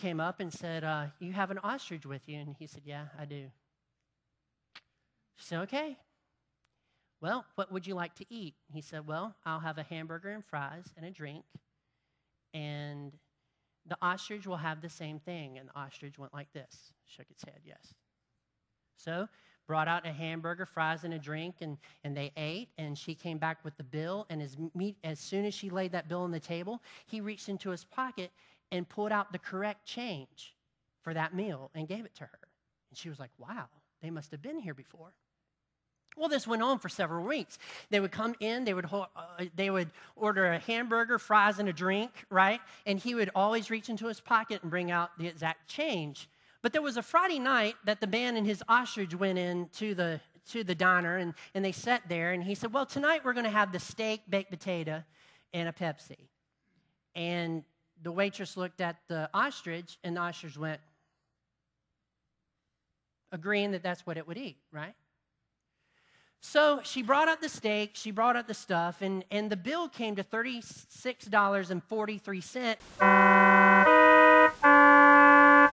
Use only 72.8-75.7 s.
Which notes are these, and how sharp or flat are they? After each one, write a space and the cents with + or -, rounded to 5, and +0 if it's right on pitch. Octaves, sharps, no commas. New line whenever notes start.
G3 +0 F#4 +25 B4 +45
D#4 +0 B4 +0 D#5 +0
D4 -35 C5 -20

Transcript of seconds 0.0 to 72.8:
came up and said, uh, You have an ostrich with you? And he said, Yeah, I do. She said, Okay. Well, what would you like to eat? He said, Well, I'll have a hamburger and fries and a drink. And the ostrich will have the same thing. And the ostrich went like this, shook its head, yes. So, brought out a hamburger, fries, and a drink, and, and they ate. And she came back with the bill. And as, meat, as soon as she laid that bill on the table, he reached into his pocket and pulled out the correct change for that meal and gave it to her. And she was like, wow, they must have been here before. Well, this went on for several weeks. They would come in, they would, uh, they would order a hamburger, fries, and a drink, right? And he would always reach into his pocket and bring out the exact change. But there was a Friday night that the man and his ostrich went in to the, to the diner and, and they sat there. And he said, Well, tonight we're going to have the steak, baked potato, and a Pepsi. And the waitress looked at the ostrich, and the ostrich went, agreeing that that's what it would eat, right? So she brought out the steak, she brought out the stuff, and, and the bill came to $36.43.